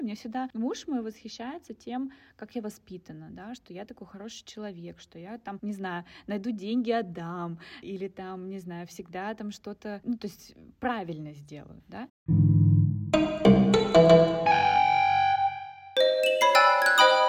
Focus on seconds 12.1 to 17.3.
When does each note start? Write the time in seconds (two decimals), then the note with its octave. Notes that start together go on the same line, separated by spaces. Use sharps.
12.28 G#2 D3 E3
13.14 D#4
13.45 C2
13.74 A4
13.95 E3
14.10 E3
14.47 G5 G#5
15.97 C5 D#5
16.23 E7 F#7
16.41 C#5 B5 C7
16.55 D5 G5 G#5 E6 F#6 A6
16.82 F#6 G#6
16.98 C5 D#5 G5 B5 D#6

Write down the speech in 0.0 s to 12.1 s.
Мне всегда муж мой восхищается тем, как я воспитана, да, что я такой хороший человек, что я там, не знаю, найду деньги, отдам, или там, не знаю, всегда там что-то, ну, то есть правильно сделаю, да.